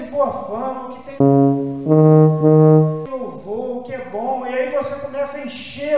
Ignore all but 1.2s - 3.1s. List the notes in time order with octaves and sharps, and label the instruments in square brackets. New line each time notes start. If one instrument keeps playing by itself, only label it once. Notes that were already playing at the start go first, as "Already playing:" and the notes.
Already playing: [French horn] C#3
D#3
D#3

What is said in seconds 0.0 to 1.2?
boa fama, o que tem